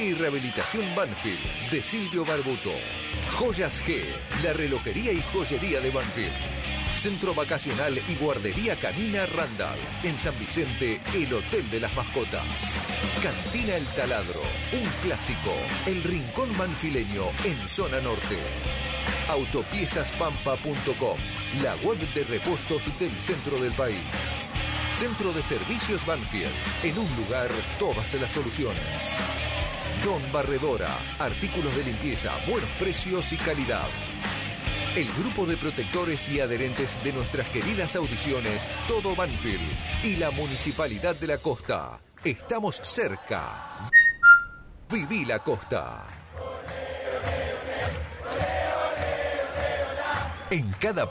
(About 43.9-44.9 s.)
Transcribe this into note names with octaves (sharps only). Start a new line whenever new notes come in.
A#6
F6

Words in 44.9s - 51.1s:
Viví la costa. En cada